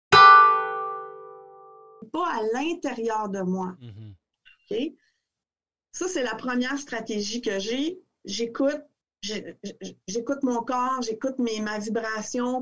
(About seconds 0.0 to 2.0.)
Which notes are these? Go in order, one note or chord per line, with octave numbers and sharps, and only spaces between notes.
G4 A4 B4